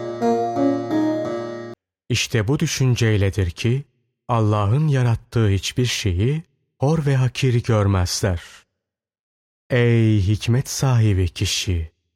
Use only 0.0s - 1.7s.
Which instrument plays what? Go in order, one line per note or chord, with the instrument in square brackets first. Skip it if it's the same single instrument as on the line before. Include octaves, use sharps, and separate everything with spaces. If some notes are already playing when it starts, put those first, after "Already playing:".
Already playing: [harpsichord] A#2 G#3
[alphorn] A#3 [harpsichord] F4
[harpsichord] A#2 [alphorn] C#4
[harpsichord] G#3 [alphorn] D#4
[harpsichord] A#2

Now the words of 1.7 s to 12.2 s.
İşte bu düşünceyledir ki Allah'ın yarattığı hiçbir şeyi hor ve hakir görmezler. Ey hikmet sahibi kişi!